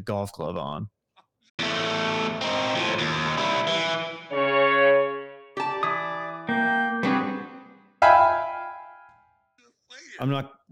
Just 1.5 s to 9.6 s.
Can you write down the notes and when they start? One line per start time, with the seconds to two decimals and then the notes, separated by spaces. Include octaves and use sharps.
1.59 E2 A3
2.41 C4 D#4
2.75 A2 F3
2.99 D#2
3.38 G3 E4
3.67 E3
4.32 C#3 C#5
5.57 G4 D5 A5
5.83 E3 D#6
6.49 A#3 G5
7.03 G3 C4 D4 F#4 G#4 B4
8.02 E5 F5 G5 G#5 B5